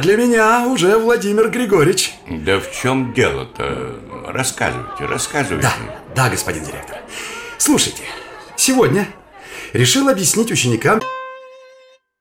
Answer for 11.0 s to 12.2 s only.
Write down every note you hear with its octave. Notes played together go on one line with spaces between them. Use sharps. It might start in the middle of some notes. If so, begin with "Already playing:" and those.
C5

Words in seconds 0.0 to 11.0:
для меня уже Владимир Григорьевич. Да в чем дело-то? Рассказывайте, рассказывайте. Да, да, господин директор. Слушайте, сегодня решил объяснить ученикам